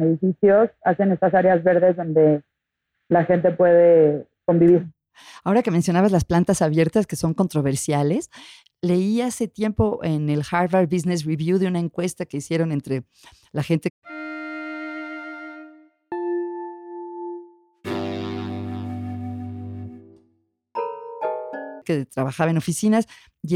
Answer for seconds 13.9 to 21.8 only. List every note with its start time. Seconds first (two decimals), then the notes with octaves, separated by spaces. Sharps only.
14.07 D#4 F5
16.12 F4 A5
17.85 G2 E3 G3 B3
20.75 A4 A#4 C#5 A#5 B5
21.21 G4 A4 B4 D#5 G#5 A5
21.53 C#4 C5 D5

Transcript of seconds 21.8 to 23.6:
que trabajaba en oficinas y